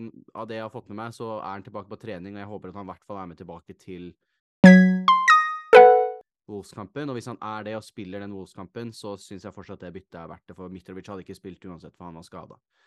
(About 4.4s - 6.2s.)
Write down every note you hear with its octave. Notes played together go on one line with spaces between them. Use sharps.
F#3 G#6 B6
C6
D#6 A#6
A4 B4 F#5